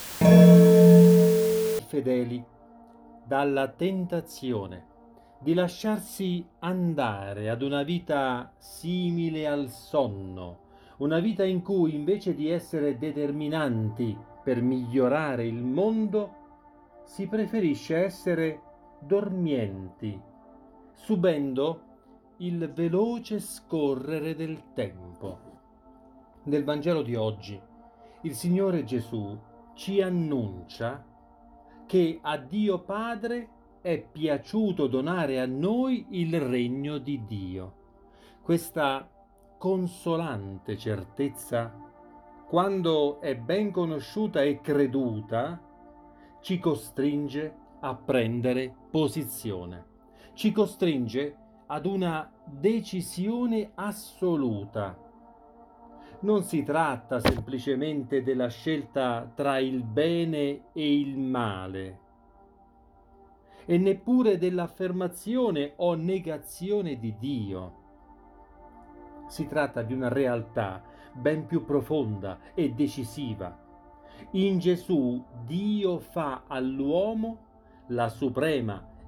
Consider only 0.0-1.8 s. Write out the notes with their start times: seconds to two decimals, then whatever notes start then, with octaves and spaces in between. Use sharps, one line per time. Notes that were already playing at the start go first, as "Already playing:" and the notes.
0.21 F3 A3 D#5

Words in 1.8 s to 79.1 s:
fedeli dalla tentazione di lasciarsi andare ad una vita simile al sonno, una vita in cui invece di essere determinanti per migliorare il mondo, si preferisce essere dormienti, subendo il veloce scorrere del tempo. Nel Vangelo di oggi il Signore Gesù ci annuncia che a Dio Padre è piaciuto donare a noi il regno di Dio. Questa consolante certezza quando è ben conosciuta e creduta, ci costringe a prendere posizione, ci costringe ad una decisione assoluta. Non si tratta semplicemente della scelta tra il bene e il male, e neppure dell'affermazione o negazione di Dio si tratta di una realtà ben più profonda e decisiva. In Gesù Dio fa all'uomo la suprema